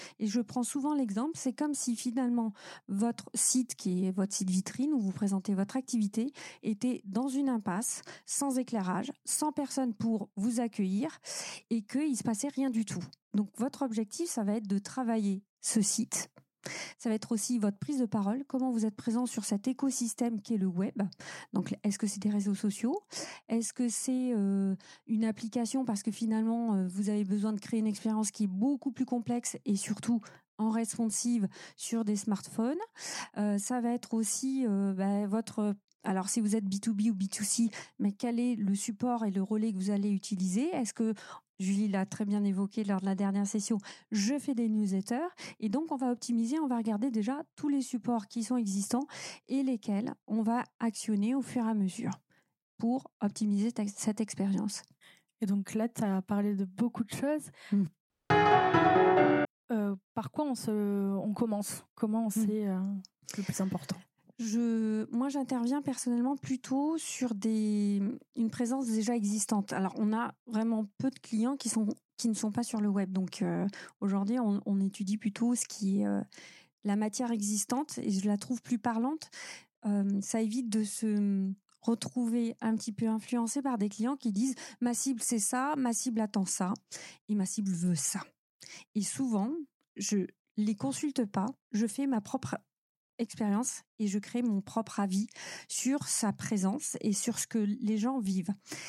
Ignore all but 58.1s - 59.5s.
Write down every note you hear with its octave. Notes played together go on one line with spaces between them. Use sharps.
B1 G#4
G#4
B2 F#4
B1 E4
F#4
F#3 G#4
F#4
C#2 D4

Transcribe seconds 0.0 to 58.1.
et je prends souvent l'exemple, c'est comme si finalement votre site qui est votre site vitrine où vous présentez votre activité était dans une impasse, sans éclairage, sans personne pour vous accueillir et qu'il se passait rien du tout. Donc votre objectif, ça va être de travailler ce site ça va être aussi votre prise de parole, comment vous êtes présent sur cet écosystème qui est le web? Donc, est-ce que c'est des réseaux sociaux? Est-ce que c'est euh, une application? Parce que finalement, euh, vous avez besoin de créer une expérience qui est beaucoup plus complexe et surtout en responsive sur des smartphones. Euh, ça va être aussi bah, votre alors si vous êtes B2B ou B2C, mais quel est le support et le relais que vous allez utiliser? Est-ce que Julie l'a très bien évoqué lors de la dernière session, je fais des newsletters et donc on va optimiser, on va regarder déjà tous les supports qui sont existants et lesquels on va actionner au fur et à mesure pour optimiser cette expérience. Et donc là, tu as parlé de beaucoup de choses. Mm.